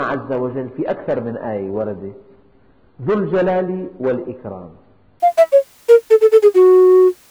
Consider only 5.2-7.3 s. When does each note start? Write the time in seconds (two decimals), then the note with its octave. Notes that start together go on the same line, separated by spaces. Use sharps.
5.22 F5
5.38 E5
5.52 C#5
5.89 A#4
6.10 A4
6.21 A4
6.32 A4
6.43 G#4
6.55 F#4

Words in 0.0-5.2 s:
عز وجل في أكثر من آية وردت ذو الجلال والإكرام.